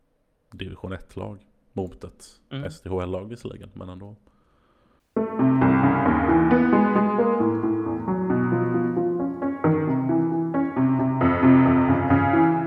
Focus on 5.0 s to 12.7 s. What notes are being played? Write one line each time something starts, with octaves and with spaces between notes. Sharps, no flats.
A3
C3
C2
C#3
D#2
E3
B3
G#3
G#3
A#3
A2
A2
E2
F#3
B2
F3
F3
F3
C#4
C#4
D#3
C3
E3
E3
C#4
C3
C3
F2
C3
F2
C#3
C#3
E3